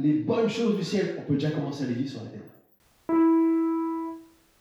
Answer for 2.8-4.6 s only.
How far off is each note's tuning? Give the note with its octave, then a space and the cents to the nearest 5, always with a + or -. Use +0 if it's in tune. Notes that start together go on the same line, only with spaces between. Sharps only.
E4 -10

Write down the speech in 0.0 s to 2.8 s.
Les bonnes choses du ciel, on peut déjà commencer à les vivre sur la terre.